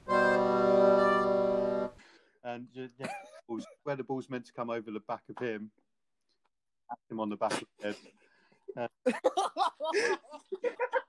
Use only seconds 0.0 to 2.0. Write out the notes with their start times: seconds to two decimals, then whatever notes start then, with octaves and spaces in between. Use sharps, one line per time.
0.08 B2 G3 C5
0.97 D5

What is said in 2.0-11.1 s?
and yeah, where the ball's meant to come over the back of him, him on the back of the head, and